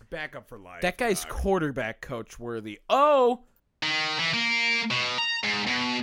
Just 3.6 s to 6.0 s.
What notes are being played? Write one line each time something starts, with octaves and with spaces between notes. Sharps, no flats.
D#3
E3
A#3
B2
A#5
G#2
B2